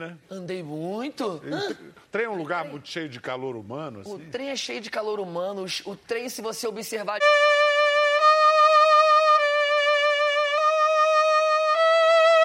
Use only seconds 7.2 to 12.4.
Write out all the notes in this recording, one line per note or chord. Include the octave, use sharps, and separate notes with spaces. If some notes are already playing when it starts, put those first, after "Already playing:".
Already playing: D5
D#5
D5
D#5
E5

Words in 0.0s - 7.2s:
né? Andei muito. Trem é um lugar muito cheio de calor humano, O assim. trem é cheio de calor humano. O trem, se você observar